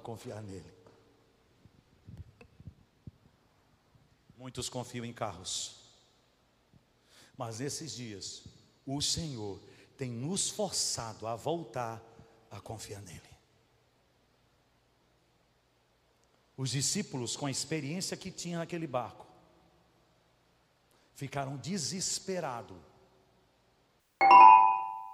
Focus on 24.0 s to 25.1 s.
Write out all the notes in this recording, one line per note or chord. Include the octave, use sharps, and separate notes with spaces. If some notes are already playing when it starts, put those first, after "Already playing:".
G5
B5
A5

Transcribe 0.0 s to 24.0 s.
confiar nele. Muitos confiam em carros, mas nesses dias, o Senhor tem nos forçado a voltar a confiar nele. Os discípulos, com a experiência que tinham naquele barco, ficaram desesperados,